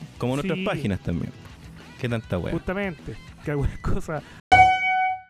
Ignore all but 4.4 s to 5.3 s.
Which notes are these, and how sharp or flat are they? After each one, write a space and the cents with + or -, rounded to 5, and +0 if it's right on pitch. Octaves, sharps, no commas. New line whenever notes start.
F#5 +15